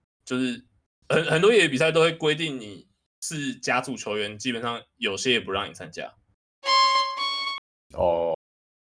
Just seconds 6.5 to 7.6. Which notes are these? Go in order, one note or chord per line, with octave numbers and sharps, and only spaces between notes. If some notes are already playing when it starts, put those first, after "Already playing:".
C#5 C6
C#6